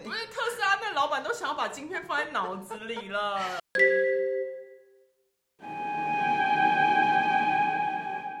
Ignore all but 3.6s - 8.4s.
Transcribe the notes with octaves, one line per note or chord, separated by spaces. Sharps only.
G4 C5 G#6 B6
G5 G#5